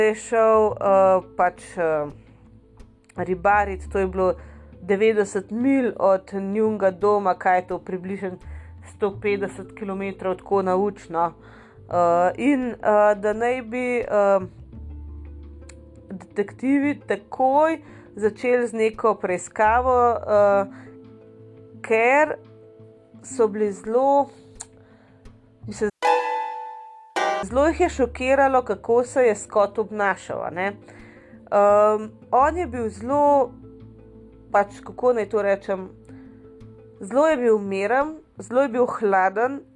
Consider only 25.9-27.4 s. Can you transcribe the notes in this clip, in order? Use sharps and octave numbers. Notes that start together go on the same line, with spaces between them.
B4 G#5 A5
F#3 G#3 G4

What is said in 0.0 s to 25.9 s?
je šel uh, pač uh, ribariti, to je bilo 90 mil od njunga doma, kaj je to približno 150 km tako naučno. Uh, in uh, da naj bi uh, detektivi takoj začeli z neko preiskavo, uh, ker so bili zelo, se